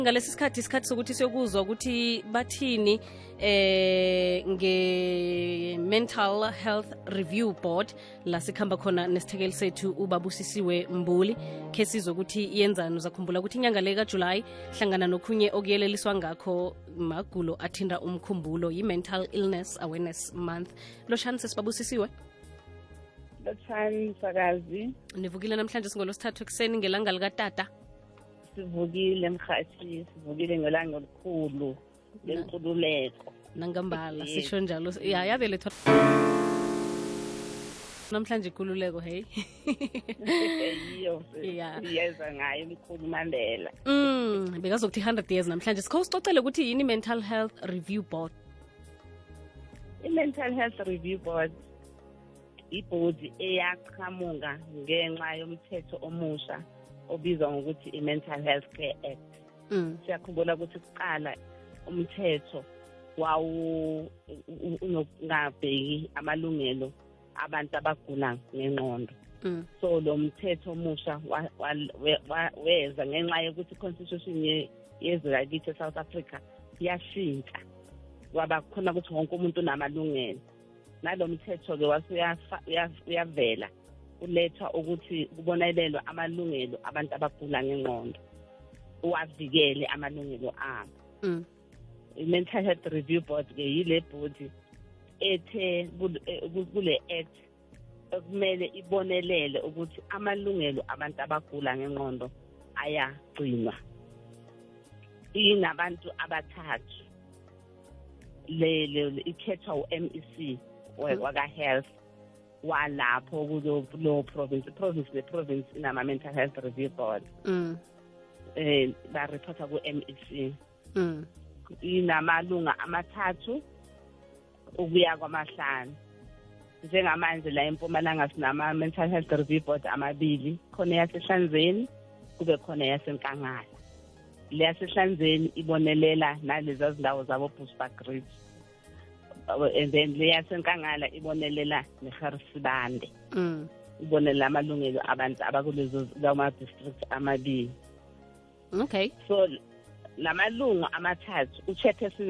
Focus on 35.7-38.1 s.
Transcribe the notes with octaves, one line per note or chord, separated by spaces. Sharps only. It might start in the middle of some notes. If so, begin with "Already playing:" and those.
C#3 F3 A3 D4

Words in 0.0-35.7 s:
ngalesi sikhathi isikhathi sokuthi siyokuzwa ukuthi bathini eh nge-mental health review board la sikhamba khona nesithekeli sethu ubabusisiwe mbuli khe sizokuthi yenzani. Uzakhumbula ukuthi inyanga le kajulayi hlangana nokhunye okuyeleliswa ngakho magulo athinda umkhumbulo yi-mental illness awareness month. Loshani sesibabusisiwe? Lotshani sakazi nivukile namhlanje singolosithathu ekuseni ngelanga likatata. Sivukile mhathi sivukile ngelanga olukhulu lenkululeko. Nangambala sisho njalo. Ya yabelethwa